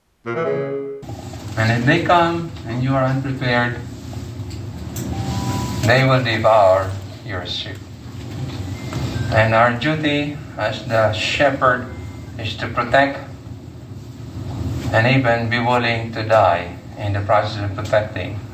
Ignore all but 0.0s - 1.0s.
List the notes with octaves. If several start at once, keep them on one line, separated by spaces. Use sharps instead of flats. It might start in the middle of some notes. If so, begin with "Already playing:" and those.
A#2
E3
C#3